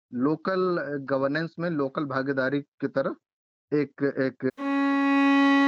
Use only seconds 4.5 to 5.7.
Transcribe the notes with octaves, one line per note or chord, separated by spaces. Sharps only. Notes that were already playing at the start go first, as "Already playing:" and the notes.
C#4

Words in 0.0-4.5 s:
लोकल गवर्नेंस में लोकल भागीदारी की तरफ़ एक एक